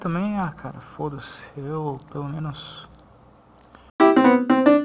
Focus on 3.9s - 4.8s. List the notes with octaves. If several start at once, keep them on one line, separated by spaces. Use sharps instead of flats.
E4 G4
C4
B3
C4
D4